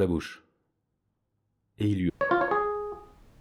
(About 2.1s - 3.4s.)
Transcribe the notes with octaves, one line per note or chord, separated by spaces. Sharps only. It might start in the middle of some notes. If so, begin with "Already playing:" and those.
C#5
F4
C#5
G#4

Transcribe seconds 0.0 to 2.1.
la bouche et ils lui